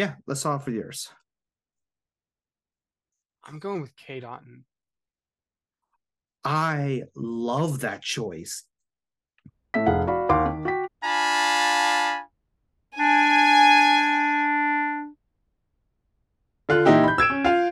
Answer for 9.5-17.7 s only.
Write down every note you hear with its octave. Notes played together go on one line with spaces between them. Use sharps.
A2 A3 E5 B6
F1 G#4 F5 F#5
F#4 D5 F5 B5
D#2 F5 F#5 C6 D6
D#3
F#4 G5 B6
D4 F4 F5 G#5 A5 B5
D4 G#5
D3 F4 F#6
A#2 E3 D#4 E4 G4
B5 G6
E6 G#6 D7 E7
C#4
F4 F5